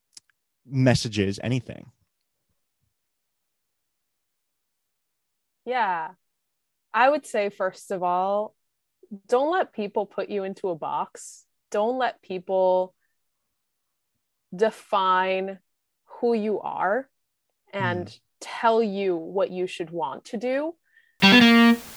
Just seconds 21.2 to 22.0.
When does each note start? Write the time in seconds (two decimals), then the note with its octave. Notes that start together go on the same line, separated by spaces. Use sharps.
21.23 G3
21.32 B3
21.41 A#3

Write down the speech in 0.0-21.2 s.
messages, anything? Yeah. I would say, first of all, don't let people put you into a box. Don't let people define who you are and mm. tell you what you should want to do.